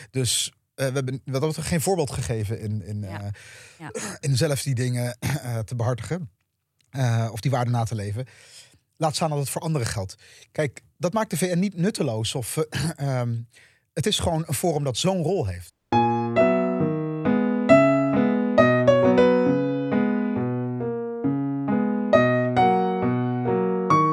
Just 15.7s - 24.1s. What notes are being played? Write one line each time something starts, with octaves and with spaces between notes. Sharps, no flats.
A#2 G#5
F#3 B3 E5
D#3
G#3 B3
C#3 E5
G#3 B3
B2 D#5
C#5
F#3 B3
B4
C#3
G#3 B3
B2
A#3
C#3
G#3 B3
B2 D#5
F#3 A#3 F#5
B2
F#3 A#3
D#3 C#6